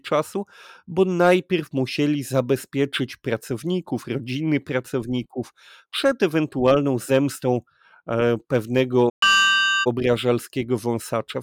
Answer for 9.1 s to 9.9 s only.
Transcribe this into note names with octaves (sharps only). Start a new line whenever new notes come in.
D6 G6 F#7